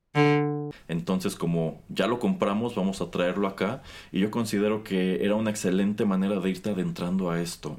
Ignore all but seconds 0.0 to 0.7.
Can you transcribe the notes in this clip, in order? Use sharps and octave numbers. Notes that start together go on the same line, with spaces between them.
D3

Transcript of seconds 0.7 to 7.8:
Entonces, como ya lo compramos, vamos a traerlo acá. Y yo considero que era una excelente manera de irte adentrando a esto.